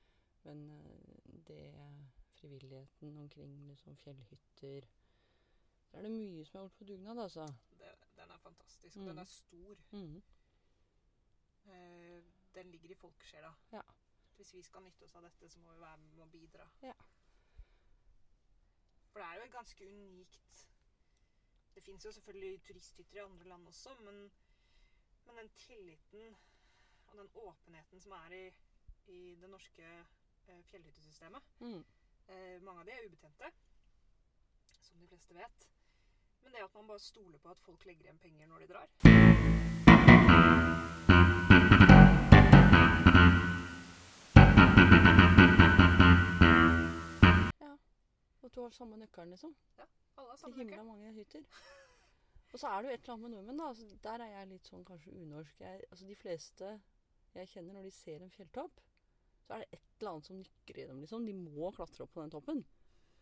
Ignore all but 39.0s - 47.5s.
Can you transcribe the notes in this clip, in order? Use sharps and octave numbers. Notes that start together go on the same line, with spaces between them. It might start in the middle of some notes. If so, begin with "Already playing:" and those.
A1 A2
A1 A2
A#1 A#2
E2
F2
F2
F#2
F2
F#1 F#2
G1 G2
F#1 F#2
E2
E2
F2
F#1 F#2
F2
F2
E2
E2
F2
F2
E2
F2
F2
E2
F2